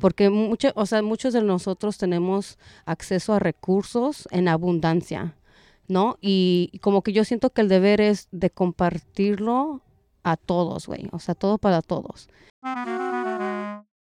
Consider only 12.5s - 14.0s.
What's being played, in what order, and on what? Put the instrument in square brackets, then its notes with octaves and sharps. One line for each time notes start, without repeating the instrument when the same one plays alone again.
[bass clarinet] C4
B3
[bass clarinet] A#3 [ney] F#4
[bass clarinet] C4
B3
A3
G#3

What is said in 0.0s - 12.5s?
Porque mucho, o sea, muchos de nosotros tenemos acceso a recursos en abundancia, ¿no? Y, y como que yo siento que el deber es de compartirlo a todos, güey. O sea, todo para todos.